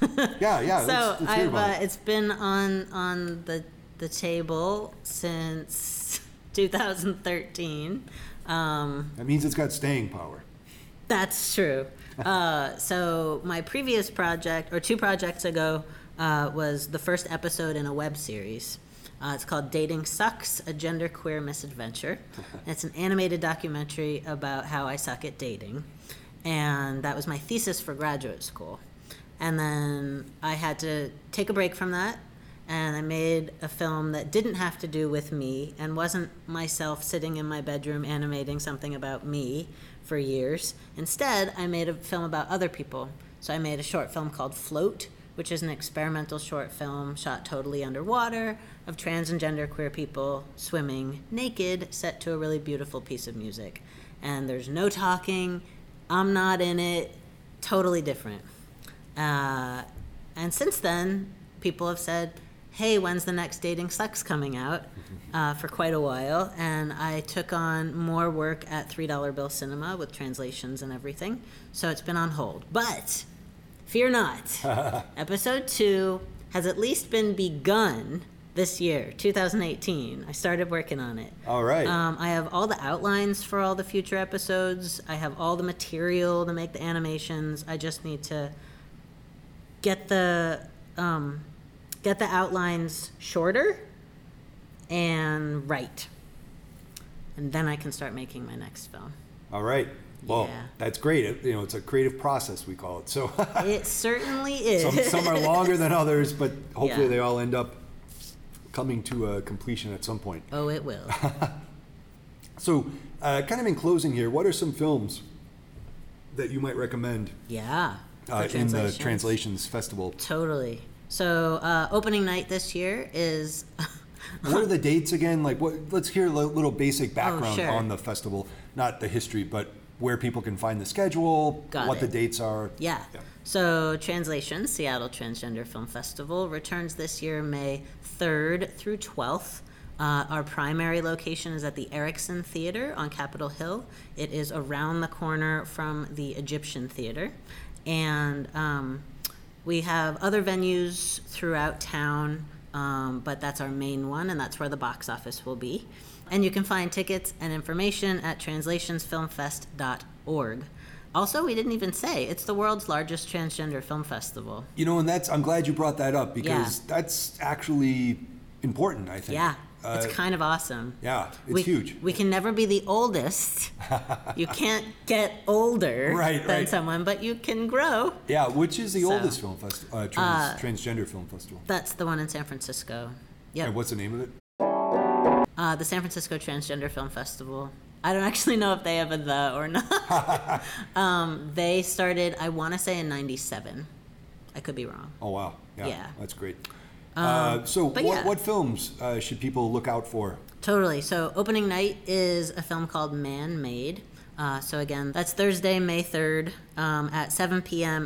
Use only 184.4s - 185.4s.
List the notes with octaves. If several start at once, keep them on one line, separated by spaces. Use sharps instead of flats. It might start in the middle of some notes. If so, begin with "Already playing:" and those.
G3 C#4 E4 A4
F#3 B3 D4 G4
C#3 E3 B3 E4